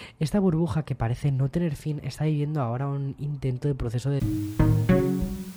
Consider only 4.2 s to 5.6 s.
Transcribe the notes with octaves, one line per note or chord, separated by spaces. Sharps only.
G#2
A2 D#3 B3
C#3 F#3
G3